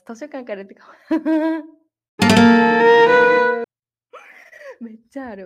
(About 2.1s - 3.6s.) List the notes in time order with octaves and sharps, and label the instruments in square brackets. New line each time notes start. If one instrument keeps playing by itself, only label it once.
[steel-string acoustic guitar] A#3 [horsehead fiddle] A4
[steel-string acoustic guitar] A3
A#3
[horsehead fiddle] A#4
B4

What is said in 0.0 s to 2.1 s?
図書館からってか。